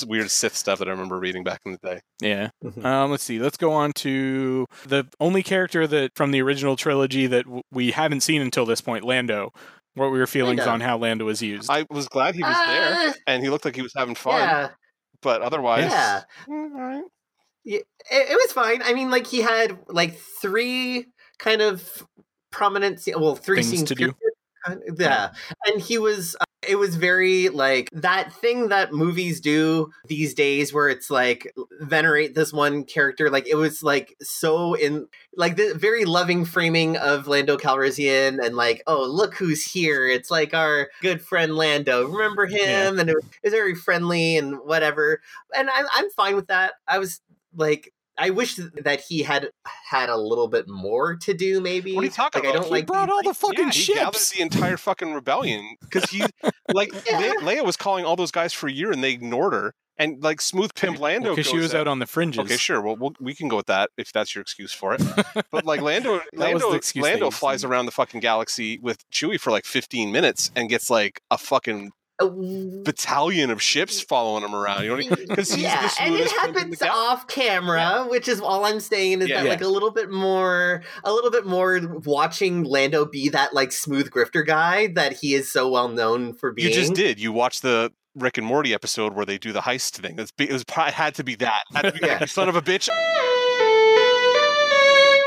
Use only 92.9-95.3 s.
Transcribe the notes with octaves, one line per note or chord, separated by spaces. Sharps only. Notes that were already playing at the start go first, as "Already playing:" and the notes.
Already playing: E5
B4
A4
B4
D5
C#5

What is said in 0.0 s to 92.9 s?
some weird Sith stuff that I remember reading back in the day. Yeah. Mhm. Um, let's see. Let's go on to the only character that from the original trilogy that w- we haven't seen until this point, Lando. What were your feelings Lando. on how Lando was used? I was glad he was there, Uh, and he looked like he was having fun. Yeah, But otherwise, yeah. all right. Yeah, it, it was fine. I mean, like he had like three kind of prominent, sce- well, three Things scenes to do. period, kind of- Yeah, and he was. uh, It was very like that thing that movies do these days, where it's like venerate this one character. Like it was like so in like the very loving framing of Lando Calrissian, and like, oh look who's here! It's like our good friend Lando. Remember him? And it was very friendly and whatever. And I'm I'm fine with that. I was like I wish that he had had a little bit more to do. Maybe What are you talking like, I about? don't He like brought all the fucking yeah, he gathered ships. the entire fucking rebellion because he, like, Yeah. Le- Leia was calling all those guys for a year and they ignored her. And like smooth pimp Lando, Because she was out on the fringes. Okay, sure. Well, we'll, we can go with that if that's your excuse for it. But like Lando, Lando, Lando used. flies around the fucking galaxy with Chewie for like 15 minutes and gets like a fucking battalion of ships following him around. You know, because he's yeah, the and it smoothest prince in the happens off camera, which is all I'm saying is Yeah. that Yeah. like a little bit more, a little bit more watching Lando be that like smooth grifter guy that he is so well known for being. You just did. You watched the Rick and Morty episode where they do the heist thing. That's it was probably had to be that. To be Yeah. "You son of a bitch,